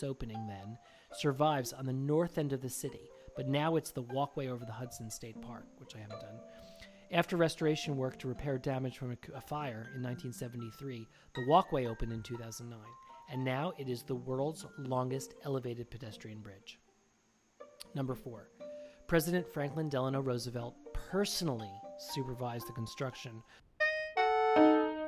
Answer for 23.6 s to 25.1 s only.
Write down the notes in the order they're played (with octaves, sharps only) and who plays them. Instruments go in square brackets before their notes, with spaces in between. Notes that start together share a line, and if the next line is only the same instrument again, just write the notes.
[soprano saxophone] D#5
[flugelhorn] A4 [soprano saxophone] F#5
[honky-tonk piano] D#4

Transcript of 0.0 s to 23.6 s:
opening then, survives on the north end of the city, but now it's the walkway over the Hudson State Park, which I haven't done. After restoration work to repair damage from a, fire in 1973, the walkway opened in 2009, and now it is the world's longest elevated pedestrian bridge. Number four, President Franklin Delano Roosevelt personally supervised the construction